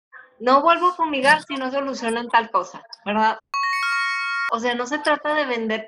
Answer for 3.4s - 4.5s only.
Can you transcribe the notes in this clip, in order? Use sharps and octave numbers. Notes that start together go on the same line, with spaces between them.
C#6
A#6
C#7
F6
C#6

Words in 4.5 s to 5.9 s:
O sea, no se trata de vender